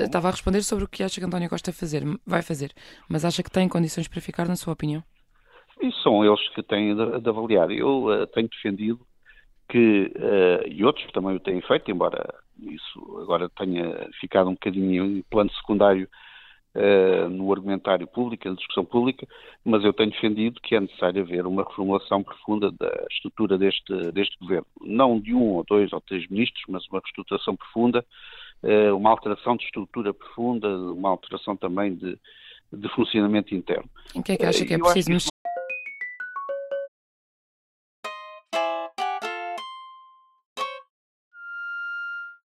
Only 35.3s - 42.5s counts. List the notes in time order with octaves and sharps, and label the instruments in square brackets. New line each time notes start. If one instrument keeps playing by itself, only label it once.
[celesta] F5
C5
D#7
C#7
B6
F#6
C#6
C#5
C#5
[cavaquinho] D#5 C6
E4 C5 D5 G#5
G4 F#5 G#5
F4 A4 F5
C6
C5 C#5 D#5 C#6
[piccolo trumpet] F6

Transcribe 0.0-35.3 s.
estava a responder sobre o que acha que António Costa fazer, vai fazer, mas acha que tem condições para ficar, na sua opinião? Isso são eles que têm de, de avaliar. Eu tenho defendido que, uh, e outros também o têm feito, embora isso agora tenha ficado um bocadinho em plano secundário uh, no argumentário público, na discussão pública, mas eu tenho defendido que é necessário haver uma reformulação profunda da estrutura deste, deste governo. Não de um ou dois ou três ministros, mas uma reestruturação profunda, uh, uma alteração de estrutura profunda, uma alteração também de, de funcionamento interno. O que é que acha que é preciso mexer?